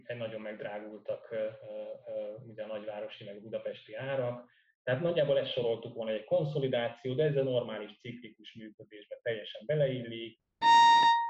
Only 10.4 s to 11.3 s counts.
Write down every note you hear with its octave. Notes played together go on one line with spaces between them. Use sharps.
A#5